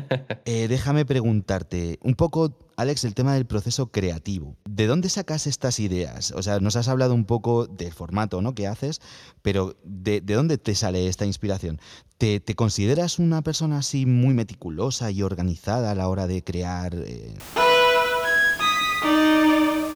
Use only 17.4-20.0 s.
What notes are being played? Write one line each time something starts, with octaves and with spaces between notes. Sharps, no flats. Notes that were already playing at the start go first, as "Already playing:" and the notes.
B4 E5
G#6
D#6 B6
D#4 D5